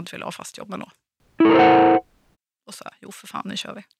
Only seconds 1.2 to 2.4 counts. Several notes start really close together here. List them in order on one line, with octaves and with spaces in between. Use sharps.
E4 A4 A#4 C5 F#5